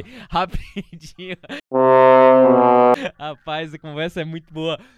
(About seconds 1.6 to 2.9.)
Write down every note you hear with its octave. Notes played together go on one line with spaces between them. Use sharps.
C3
B2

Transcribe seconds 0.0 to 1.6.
aqui, rapidinho.